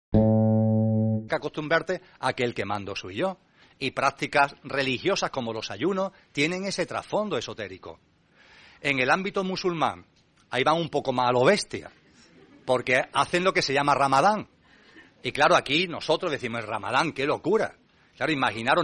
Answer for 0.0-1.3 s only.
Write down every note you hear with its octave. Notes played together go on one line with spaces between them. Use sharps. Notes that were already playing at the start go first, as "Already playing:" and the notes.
A2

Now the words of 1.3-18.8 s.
que acostumbrarte a que el que mando soy yo. Y prácticas religiosas como los ayunos tienen ese trasfondo esotérico. En el ámbito musulmán, ahí van un poco más a lo bestia, porque hacen lo que se llama ramadán. Y claro, aquí nosotros decimos, ramadán, qué locura. Claro, imaginaros